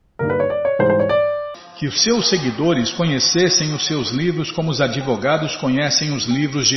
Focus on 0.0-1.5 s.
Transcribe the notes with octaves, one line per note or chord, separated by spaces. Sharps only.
G2 D3 G3 A#3 D#4 A#4
B4
C#5
D5
C#5
G#2 E3 G3 C5
C5
C#5
D5